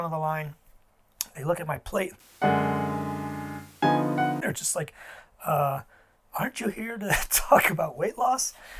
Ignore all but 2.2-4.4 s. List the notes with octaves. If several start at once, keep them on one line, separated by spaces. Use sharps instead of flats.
F#2 D3 G#3 D4 F#5
D3 F3 B3 D#4 G#5
F#5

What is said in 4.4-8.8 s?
they're just like, uh, "Aren't you here to talk about weight loss?"